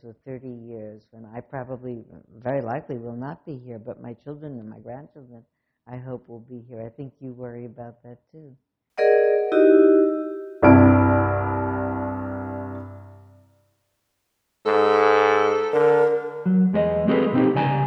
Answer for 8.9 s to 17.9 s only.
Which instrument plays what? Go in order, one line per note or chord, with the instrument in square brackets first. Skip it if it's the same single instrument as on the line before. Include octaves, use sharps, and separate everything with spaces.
[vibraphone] G#4 A#4 D5 D#5 F#5
D#4 E4 F#4 G4 D#5
[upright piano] C2 G2 C3 E4 D7
[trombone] G#2 [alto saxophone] A4
[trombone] D3 [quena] A#4
[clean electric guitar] F#3
E2 G#3 A#4 D#5
G#3 C4 F#4 G#4 A4 B4
B2 D3 C4 D#4 G4
C2 C#3 D5 G#5 A#5